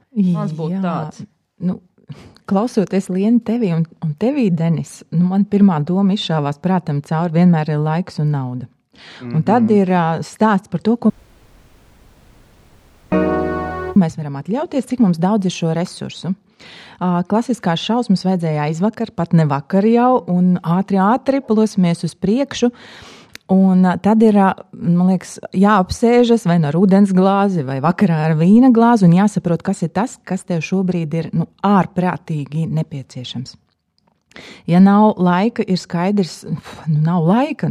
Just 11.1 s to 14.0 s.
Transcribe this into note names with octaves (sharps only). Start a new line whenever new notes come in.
E2 F#3 D#4 F#4 A#4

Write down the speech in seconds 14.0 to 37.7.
mēs varam atļauties, cik mums daudz ir šo resursu. Klasiskās šausmas vajadzēja aizvakar, pat ne vakar jau, un ātri, ātri plosimies uz priekšu. Un tad ir, liekas, jāapsēžas vai no ūdens glāzi, vai vakarā ar vīna glāzi, un jāsaprot, kas ir tas, kas tev šobrīd ir nu, ārprātīgi nepieciešams. Ja nav laika, ir skaidrs, nu, nav laika.